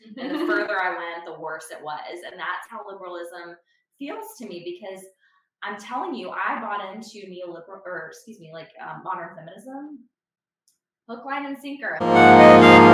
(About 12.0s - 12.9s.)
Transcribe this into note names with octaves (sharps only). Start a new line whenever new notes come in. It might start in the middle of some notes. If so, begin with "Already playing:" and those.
Already playing: G#2 F3 A#3
F#5
D#5
F5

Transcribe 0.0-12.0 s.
And the further I went, the worse it was. And that's how liberalism feels to me because I'm telling you, I bought into neoliberal, or excuse me, like um, modern feminism, hook, line, and sinker.